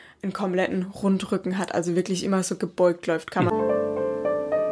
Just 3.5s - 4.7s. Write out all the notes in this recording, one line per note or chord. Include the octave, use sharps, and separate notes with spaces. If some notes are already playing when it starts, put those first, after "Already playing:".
Already playing: G2 D3 A3 A5
C5
D5
C5
D5
D#5